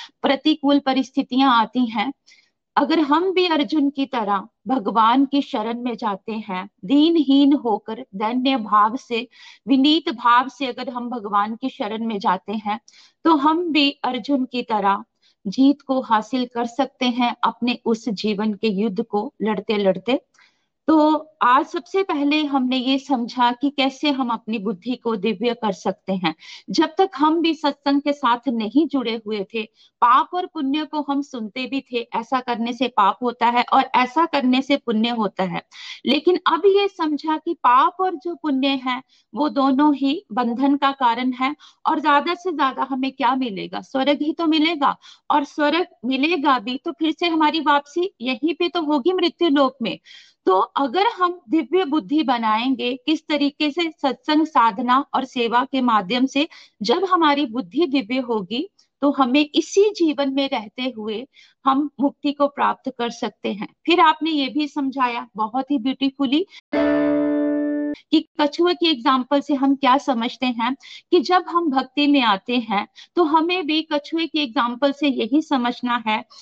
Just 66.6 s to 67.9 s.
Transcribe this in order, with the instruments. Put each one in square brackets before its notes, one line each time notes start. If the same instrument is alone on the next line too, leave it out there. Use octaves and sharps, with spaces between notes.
[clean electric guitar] D4 A4 E5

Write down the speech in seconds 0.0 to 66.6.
प्रतिकूल परिस्थितियाँ आती हैं। अगर हम भी अर्जुन की तरह भगवान की शरण में जाते हैं, दीनहीन होकर, धन्य भाव से, विनीत भाव से अगर हम भगवान की शरण में जाते हैं तो हम भी अर्जुन की तरह जीत को हासिल कर सकते हैं अपने उस जीवन के युद्ध को लड़ते लड़ते तो आज सबसे पहले हमने ये समझा कि कैसे हम अपनी बुद्धि को दिव्य कर सकते हैं। जब तक हम भी सत्संग के साथ नहीं जुड़े हुए थे, पाप और पुण्य को हम सुनते भी थे, ऐसा करने से पाप होता है और ऐसा करने से पुण्य होता है। लेकिन अब ये समझा कि पाप और जो पुण्य है, वो दोनों ही बंधन का कारण है और ज़्यादा से ज़्यादा हमें क्या मिलेगा? स्वर्ग ही तो मिलेगा और स्वर्ग मिलेगा भी तो फिर से हमारी वापसी यहीं पे तो होगी मृत्यु लोक में। तो अगर हम दिव्य बुद्धि बनाएँगे, किस तरीके से सत्संग, साधना और सेवा के माध्यम से जब हमारी बुद्धि दिव्य होगी तो हमें इसी जीवन में रहते हुए हम मुक्ति को प्राप्त कर सकते हैं। फिर आपने ये भी समझाया, बहुत ही ब्यूटीफुली